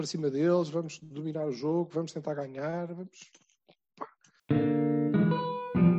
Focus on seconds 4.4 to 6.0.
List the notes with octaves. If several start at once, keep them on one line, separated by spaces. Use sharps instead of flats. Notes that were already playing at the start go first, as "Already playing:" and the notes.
D3 A#3
E3 G#3
B4
E2 F3 G3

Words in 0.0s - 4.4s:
cima deles, vamos dominar o jogo, vamos tentar ganhar, vamos. Pá,